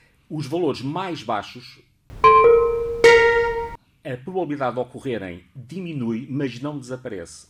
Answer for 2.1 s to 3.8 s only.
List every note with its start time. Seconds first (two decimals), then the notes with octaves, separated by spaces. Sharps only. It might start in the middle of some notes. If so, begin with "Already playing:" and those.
2.24 A4 C6 D7
2.44 A#4
3.04 A#4 A#6 B6 C#7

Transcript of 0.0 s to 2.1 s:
Os valores mais baixos,